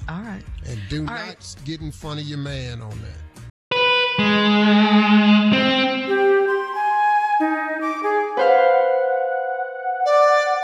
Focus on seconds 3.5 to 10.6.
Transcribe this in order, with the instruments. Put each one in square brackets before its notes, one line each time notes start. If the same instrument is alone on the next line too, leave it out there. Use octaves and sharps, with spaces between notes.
[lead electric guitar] B4
G#3
C4
[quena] G4
C6
G#5
D#4
D6
G#4
[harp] B4 C5 F5 [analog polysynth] F#5
[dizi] D5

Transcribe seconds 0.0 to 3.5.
All right. And do All not right. get in front of your man on that.